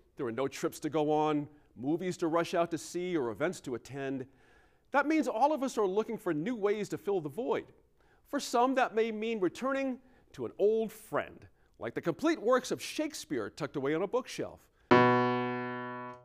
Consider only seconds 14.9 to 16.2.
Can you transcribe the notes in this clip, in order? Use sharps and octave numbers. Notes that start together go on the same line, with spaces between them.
B2